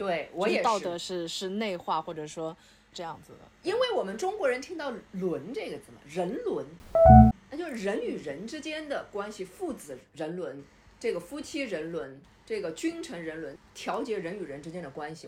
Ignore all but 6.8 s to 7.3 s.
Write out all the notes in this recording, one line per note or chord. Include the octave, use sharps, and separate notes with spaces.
E5
C#2 B2 A3 F#5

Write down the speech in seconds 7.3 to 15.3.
那就是人与人之间的关系，父子人伦，这个夫妻人伦，这个君臣人伦，调节人与人之间的关系。